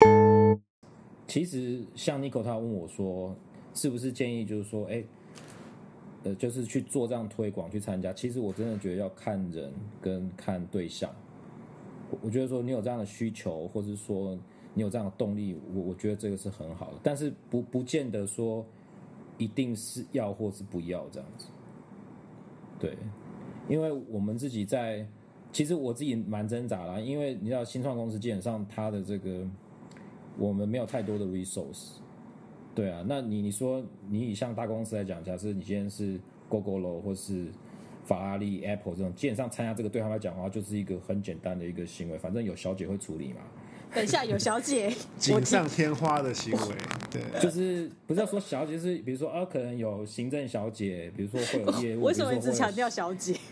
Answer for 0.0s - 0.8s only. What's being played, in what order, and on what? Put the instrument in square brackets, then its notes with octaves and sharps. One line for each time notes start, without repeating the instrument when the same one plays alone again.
[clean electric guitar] G#2 A4